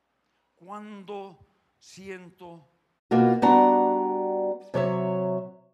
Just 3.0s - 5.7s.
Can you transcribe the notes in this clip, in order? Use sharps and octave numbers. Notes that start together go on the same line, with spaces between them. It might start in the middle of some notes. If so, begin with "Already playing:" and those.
B2 A#3 F4 F#4
G3 B3 D4 F#4 F#5 A#5
C3 F#3 C#5 E5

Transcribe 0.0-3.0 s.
Cuando siento